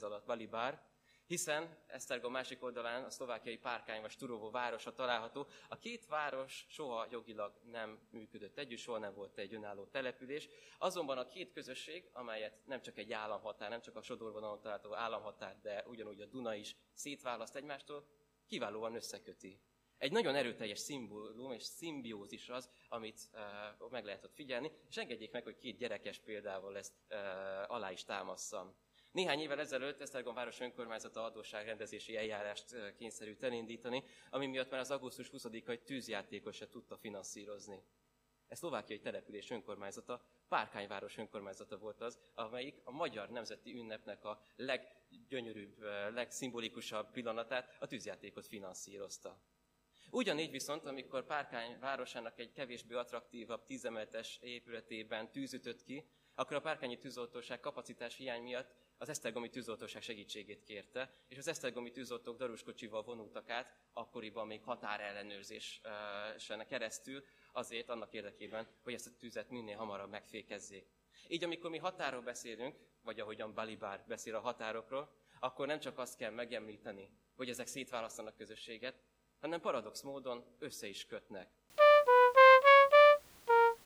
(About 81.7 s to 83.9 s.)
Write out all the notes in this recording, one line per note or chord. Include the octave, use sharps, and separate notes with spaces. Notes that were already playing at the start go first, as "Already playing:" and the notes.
D5
B4
C5
C#5
D5
A#4